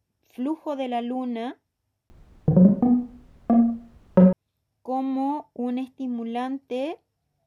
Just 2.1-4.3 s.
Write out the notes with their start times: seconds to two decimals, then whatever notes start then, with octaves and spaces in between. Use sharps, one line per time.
2.48 D#3
2.57 F#3
2.65 G#3
2.82 B3
3.50 A#3
4.17 F#3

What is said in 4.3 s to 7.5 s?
como un estimulante